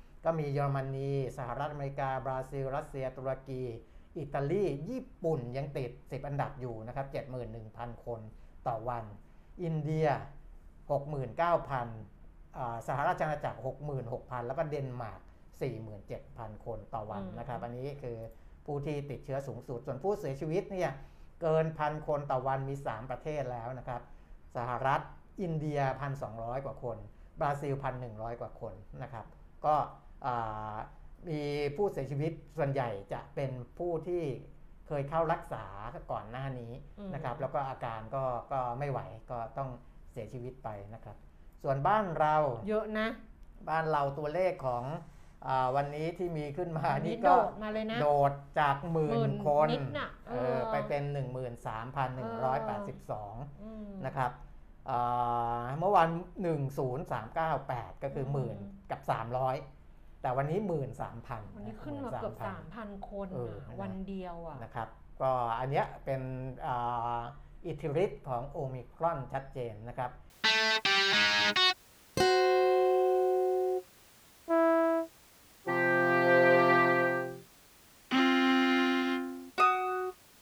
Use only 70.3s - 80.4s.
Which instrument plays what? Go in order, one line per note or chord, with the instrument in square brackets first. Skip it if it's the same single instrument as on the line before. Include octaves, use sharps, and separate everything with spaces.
[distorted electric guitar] A3
G3 G4
G#3 D#4
F#4
[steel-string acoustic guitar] F#4 C5
[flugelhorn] E4
[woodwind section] C3 F3 G4
[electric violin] C4 F4
[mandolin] F#4 D#6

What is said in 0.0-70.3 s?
ก็มีเยอรมนี สหรัฐอเมริกา บราซิล รัสเซีย ตุรกี อิตาลี ญี่ปุ่นยังติด 10 อันดับอยู่นะครับ 71,000 คน ต่อวันอินเดีย 69,000อ่าสหราชอาณาจักร 66,000 แล้วก็เดนมาร์ก 47,000 คนต่อวันอืมนะครับ อันนี้คือ ผู้ที่ติดเชื้อสูงสุด ส่วนผู้เสียชีวิตเนี่ย เกินพันคนต่อวันมี 3 ประเทศแล้วนะครับ สหรัฐอินเดีย 1,200 กว่าคน บราซิล 1,100 กว่าคน นะครับก็อ่ามีผู้เสียชีวิตส่วนใหญ่จะเป็นผู้ที่เคยเข้ารักษาก่อนหน้านี้นะครับ แล้วก็อาการก็ก็ไม่ไหวก็ต้องเสียชีวิตไปนะครับส่วนบ้านเราเยอะนะบ้านเราตัวเลขของ อาวันนี้ที่มีขึ้นมาอันนี้นี่ก็โดดมาเลยนะโดดจากหมื่หมื่นนคนนิดน่ะเอเอออไปเป็น 13,182อืมนะครับอ่า เมื่อวาน 10398 ก็คือหมื่นอืมกับ 300 แต่วันนี้ 13,000วันนี้ขึ้นมาเกือบสามพันคนเอออะนะวันเดียวอะนะครับ ก็อันเนี้ยเป็นอ่าอิทธิฤทธิ์ของโอมิครอนชัดเจนนะครับ